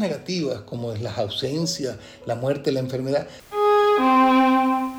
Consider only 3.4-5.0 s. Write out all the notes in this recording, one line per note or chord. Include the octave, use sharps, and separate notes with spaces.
G#4
C4